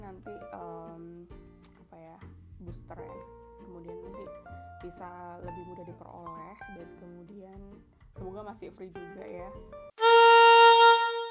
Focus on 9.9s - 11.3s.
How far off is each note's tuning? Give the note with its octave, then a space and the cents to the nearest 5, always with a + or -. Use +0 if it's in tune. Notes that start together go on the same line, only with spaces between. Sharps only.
A#4 -10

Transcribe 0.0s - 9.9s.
nanti um, apa ya booster ya kemudian nanti bisa lebih mudah diperoleh dan kemudian semoga masih free juga ya.